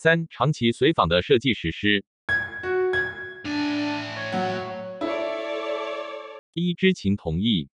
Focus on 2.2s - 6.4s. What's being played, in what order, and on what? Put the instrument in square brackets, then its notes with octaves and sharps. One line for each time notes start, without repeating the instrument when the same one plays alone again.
[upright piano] G#6
F#4
G#6
[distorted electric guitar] A2 G#5 [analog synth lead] D4
[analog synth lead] C#5
[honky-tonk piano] F#3 F#5
[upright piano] E4 [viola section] A4 C#5 D5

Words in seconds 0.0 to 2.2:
三、长期随访的设计实施。